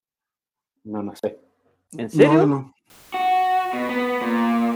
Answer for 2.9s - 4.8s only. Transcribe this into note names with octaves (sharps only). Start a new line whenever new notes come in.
F#4
B2
B3
A#2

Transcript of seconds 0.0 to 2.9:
No, no sé. ¿En serio? No, no.